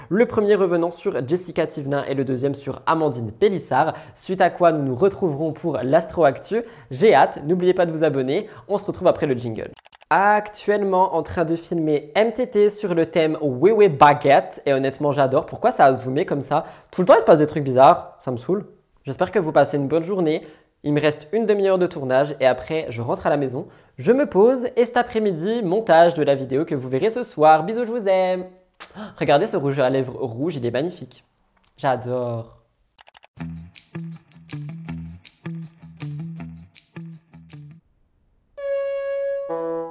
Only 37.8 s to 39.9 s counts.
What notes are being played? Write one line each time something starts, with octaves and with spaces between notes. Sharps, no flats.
C#5
E3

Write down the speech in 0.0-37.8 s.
Le premier revenant sur Jessica Tivnin et le deuxième sur Amandine Pélissard. Suite à quoi nous nous retrouverons pour l'Astro Actu. J'ai hâte. N'oubliez pas de vous abonner. On se retrouve après le jingle. Actuellement en train de filmer MTT sur le thème Oui Baguette et honnêtement j'adore. Pourquoi ça a zoomé comme ça? Tout le temps il se passe des trucs bizarres, ça me saoule. J'espère que vous passez une bonne journée. Il me reste une demi-heure de tournage et après je rentre à la maison. Je me pose et cet après-midi, montage de la vidéo que vous verrez ce soir. Bisous, je vous aime. Regardez ce rouge à lèvres rouge, il est magnifique. J'adore.